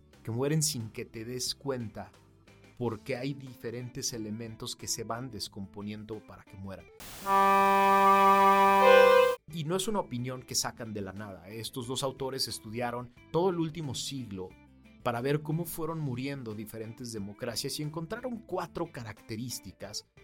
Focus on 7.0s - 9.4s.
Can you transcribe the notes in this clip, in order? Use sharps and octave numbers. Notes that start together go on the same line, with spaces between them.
G3
B4 C5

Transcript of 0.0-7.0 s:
Que mueren sin que te des cuenta porque hay diferentes elementos que se van descomponiendo para que mueran.